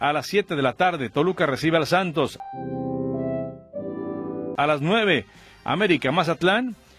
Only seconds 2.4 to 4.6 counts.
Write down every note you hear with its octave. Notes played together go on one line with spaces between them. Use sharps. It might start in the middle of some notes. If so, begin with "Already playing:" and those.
Already playing: G5
E2 C3 G3 C4
E5
A1 G2 E3 G3 B3 D5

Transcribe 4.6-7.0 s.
A las 9, América Mazatlán.